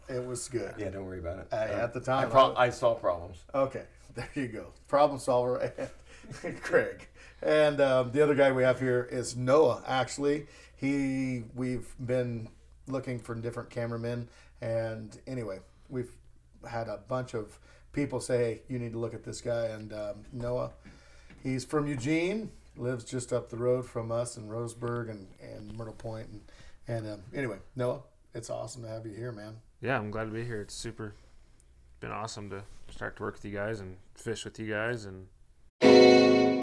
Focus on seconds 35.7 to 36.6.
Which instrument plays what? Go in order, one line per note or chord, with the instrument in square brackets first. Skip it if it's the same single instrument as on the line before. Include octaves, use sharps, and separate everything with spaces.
[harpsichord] D#2 G#2 C3 [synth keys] C4 B4 [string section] F#4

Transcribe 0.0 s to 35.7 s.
It was good. Yeah, don't worry about it. Hey, at the time, I, pro- I- I solve problems. Okay, there you go. Problem solver and Craig. And um, the other guy we have here is Noah. Actually, he we've been looking for different cameramen, and anyway, we've had a bunch of people say, "Hey, you need to look at this guy." And um, Noah, he's from Eugene, lives just up the road from us in Roseburg and, and Myrtle Point. And, and um, anyway, Noah, it's awesome to have you here, man. Yeah, I'm glad to be here. It's super been awesome to start to work with you guys and fish with you guys and